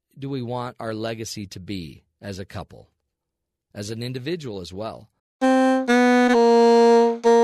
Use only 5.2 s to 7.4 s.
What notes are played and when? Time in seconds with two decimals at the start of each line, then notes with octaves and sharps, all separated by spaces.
5.42 C4
5.88 B3
6.29 B3
6.34 A#3
7.25 A#3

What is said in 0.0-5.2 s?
do we want our legacy to be as a couple, as an individual as well?